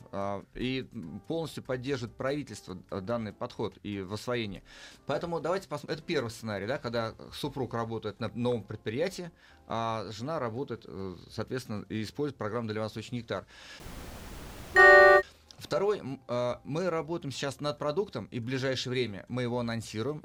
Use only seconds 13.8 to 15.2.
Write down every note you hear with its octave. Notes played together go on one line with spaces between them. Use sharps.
D4 F#4 G4 A4 A#6